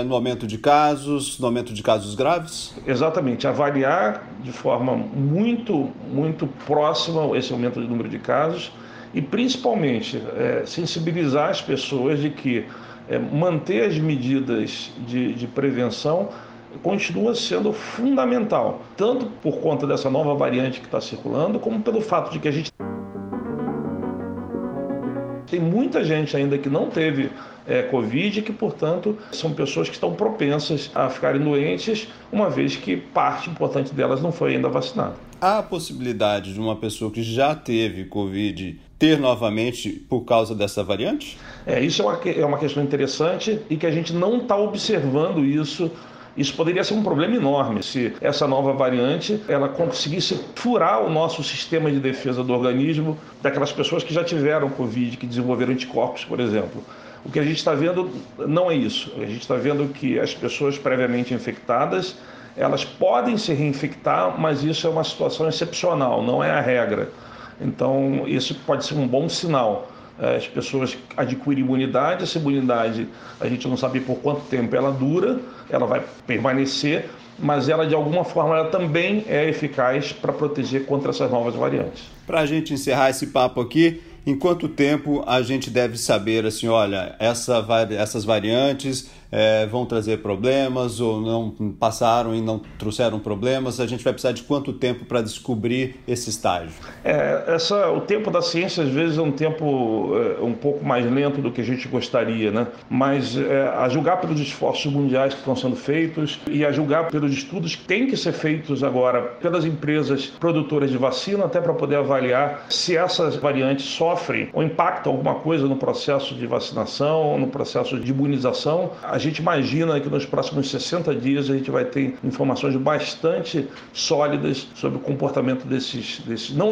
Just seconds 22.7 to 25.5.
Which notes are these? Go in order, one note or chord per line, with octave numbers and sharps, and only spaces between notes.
G2 A#3
G2
G2
D2 B3
A#3
D3
B3
D2 A#3
F#2 A#3
F#2 B3
F#2 A#3
E2 B3
A#3
F#3
B3
C#3 C#4
B2 C#4
B3
B2
C#4
C#4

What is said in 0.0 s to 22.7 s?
no aumento de casos, no aumento de casos graves? Exatamente, avaliar de forma muito, muito próxima esse aumento de número de casos e principalmente é, sensibilizar as pessoas de que é, manter as medidas de, de prevenção continua sendo fundamental, tanto por conta dessa nova variante que está circulando, como pelo fato de que a gente